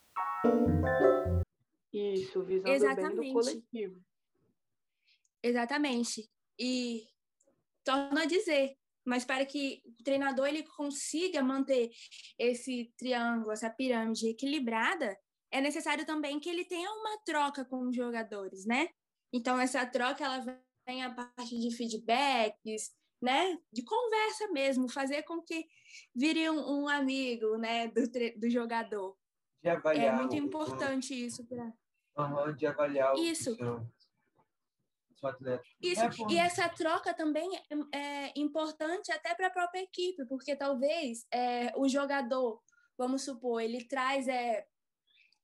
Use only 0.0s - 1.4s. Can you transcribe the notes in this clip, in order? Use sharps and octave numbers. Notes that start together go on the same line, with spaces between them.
F#5 G#5 A#5 C#6 E6
A#3 B3 D4 A4 B4 F5
F2 D#3
C5 E5 F#5 G5 A6
D4 F#4 G4 C5 C#5 E5
F2